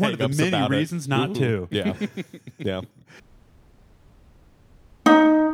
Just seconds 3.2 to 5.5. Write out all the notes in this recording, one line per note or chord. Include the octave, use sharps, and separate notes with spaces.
D#4